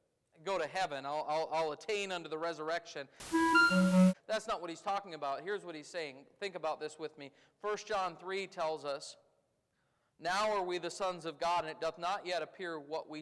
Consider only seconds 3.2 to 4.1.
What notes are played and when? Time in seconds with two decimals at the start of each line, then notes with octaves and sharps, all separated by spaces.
3.33 E4
3.55 F6
3.71 F#3
3.90 F#3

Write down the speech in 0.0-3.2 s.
go to heaven. I'll, I'll, I'll, attain unto the resurrection.